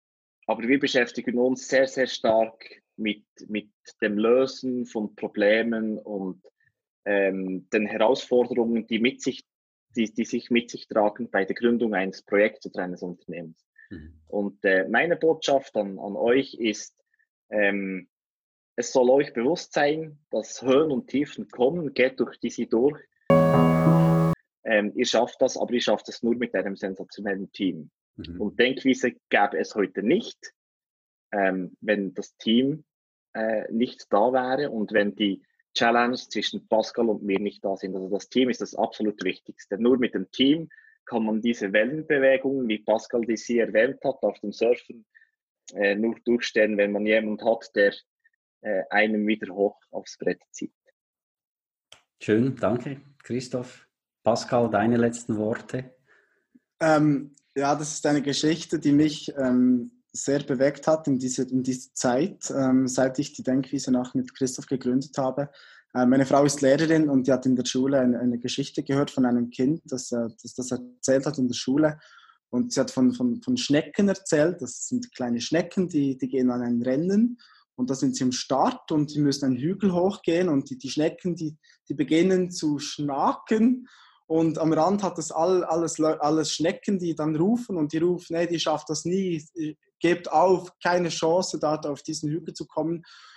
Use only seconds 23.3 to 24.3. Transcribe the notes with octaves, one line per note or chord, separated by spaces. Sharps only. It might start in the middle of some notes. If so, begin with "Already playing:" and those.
Already playing: E2 G#2 C#5
E2
E3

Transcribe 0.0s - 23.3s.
aber wir beschäftigen uns sehr, sehr stark mit, mit dem Lösen von Problemen und ähm, den Herausforderungen, die, mit sich, die, die sich mit sich tragen bei der Gründung eines Projekts oder eines Unternehmens. Mhm. Und äh, meine Botschaft an, an euch ist, ähm, es soll euch bewusst sein, dass Höhen und Tiefen kommen, geht durch diese durch.